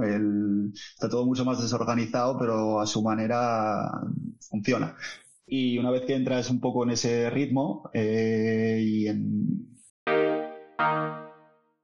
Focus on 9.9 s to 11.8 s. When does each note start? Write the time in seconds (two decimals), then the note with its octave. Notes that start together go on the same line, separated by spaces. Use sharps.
10.07 D#3 A#3 D#4 G4
10.79 D#3 A#3 D#4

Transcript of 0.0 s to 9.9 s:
El, está todo mucho más desorganizado, pero a su manera funciona. Y una vez que entras un poco en ese ritmo eh, y en,